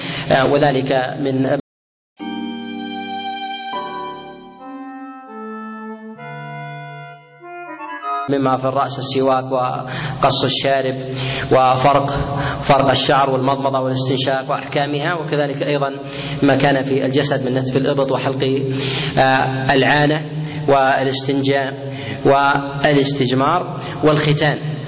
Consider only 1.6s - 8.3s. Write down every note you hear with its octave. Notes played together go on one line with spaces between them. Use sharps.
G2 A#3 D4 D#4 G5
D1 F#4 D5 B5
C4 C#4
A3 A4
D3 B4 F5
F4
D#4 D5 B5
A5 C#6
D4 B5 G#6
G#4 F5 D#6 E6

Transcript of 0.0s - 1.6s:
آه، وذلك من